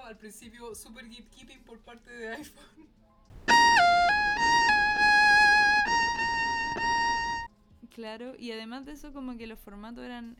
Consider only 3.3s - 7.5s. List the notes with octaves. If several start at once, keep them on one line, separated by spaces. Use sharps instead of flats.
A#5
F5
G#5
A#5
G#5
G#5
A#5
A#5
A#5